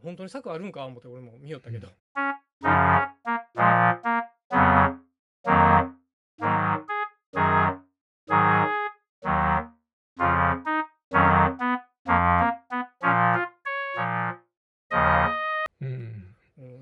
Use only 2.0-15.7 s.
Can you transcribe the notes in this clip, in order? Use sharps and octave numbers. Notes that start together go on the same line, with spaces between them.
C#4
F#2 C#3 F3 D#4
C#4
A#3
A#2 F3 G#3
A#3
F2 C#3 F#3 B3
F2 D#3 F#3 A#3
G#2 D#3 F#3 A#3
G#4
F#2 D#3 F#3 G#4
G#2 D#3 F#3 G#4
D#2 D#3 F#3
F2 C#3 F3 F4
D#4
F2 D#3 F#3 C#4
B3
F2 F3 A#3
A#3
B3
A#2 F3 C#4
F4
C#5
A#2 F3
D#2 C#3 F3 D#5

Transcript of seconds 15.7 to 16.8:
うん。うん。